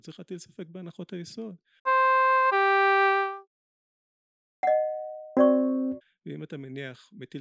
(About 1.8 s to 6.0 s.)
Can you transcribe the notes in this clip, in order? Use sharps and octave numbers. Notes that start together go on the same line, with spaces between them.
C5
G4
D#5 F#5
C4 F#4 D5 C#6